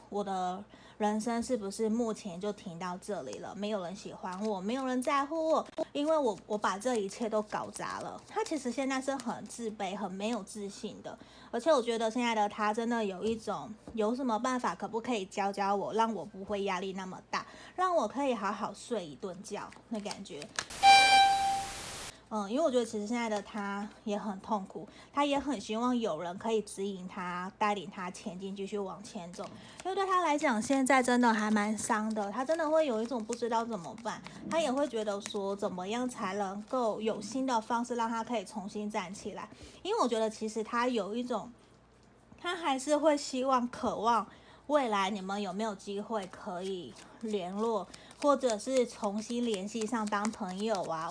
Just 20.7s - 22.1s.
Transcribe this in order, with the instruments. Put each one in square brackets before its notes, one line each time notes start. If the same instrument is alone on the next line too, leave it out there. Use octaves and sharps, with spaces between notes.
[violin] G5